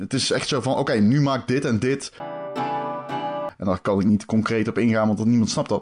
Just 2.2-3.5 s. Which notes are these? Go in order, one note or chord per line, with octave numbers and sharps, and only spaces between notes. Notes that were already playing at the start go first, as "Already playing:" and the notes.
Already playing: C#3 E3 G3 B3 D4
C#3 E3 G3 B3 D4 A4
C#3 E3 G3 B3 D4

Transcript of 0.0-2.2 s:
Het is echt zo van, oké, nu maak dit en dit.